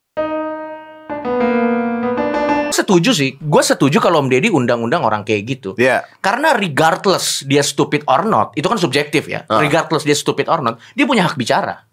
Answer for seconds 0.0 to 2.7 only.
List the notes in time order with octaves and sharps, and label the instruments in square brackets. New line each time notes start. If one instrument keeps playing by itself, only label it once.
[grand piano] D#4
D4
B3
A#3
B3
D4
D4
D4